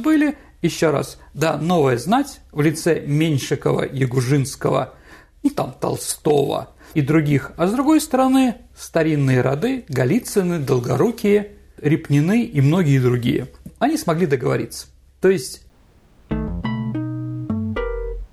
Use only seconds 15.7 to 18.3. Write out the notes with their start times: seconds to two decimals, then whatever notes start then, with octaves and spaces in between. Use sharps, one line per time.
16.31 A#1 D#3 A3
16.47 A1 F2
16.64 C#2 B2 A3 B5
16.95 D#4
17.50 G2 A3
17.76 F1 G4 A#4 B4